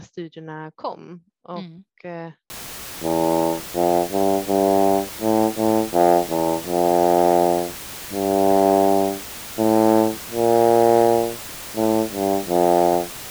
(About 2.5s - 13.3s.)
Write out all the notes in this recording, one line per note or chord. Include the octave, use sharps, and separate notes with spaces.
E2
F2
G2
G2
A2
A2
F2
E2
F2
G2
A2
A#2
A2
G2
F2